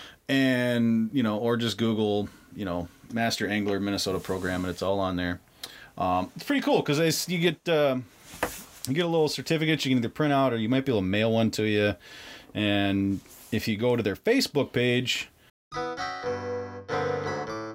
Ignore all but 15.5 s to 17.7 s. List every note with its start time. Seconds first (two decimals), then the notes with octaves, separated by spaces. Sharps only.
15.72 B3 E4 D#6
15.97 C#4 F#4 D#5 E5 G5
16.23 G2 B2
16.89 G2 A#2 D3 F3 B3 C4
17.24 D2 G#2 F#3 B5
17.47 A2 D6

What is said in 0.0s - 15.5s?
and you know, or just Google you know Master Angler Minnesota program, and it's all on there. Um, it's pretty cool because you get um you get a little certificate you can either print out or you might be able to mail one to you. And if you go to their Facebook page,